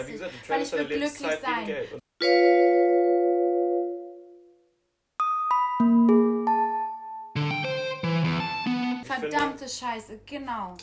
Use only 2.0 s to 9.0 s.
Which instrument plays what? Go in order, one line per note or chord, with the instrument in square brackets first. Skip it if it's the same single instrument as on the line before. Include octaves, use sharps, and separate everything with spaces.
[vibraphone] F4 B4 C#5 F5
[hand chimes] D#6
B5
A#3
G#4
A5
[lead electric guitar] D3
G5
C5
E3
E2
A5
B3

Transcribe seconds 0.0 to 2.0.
ja, gesagt, weil ich will glücklich sein.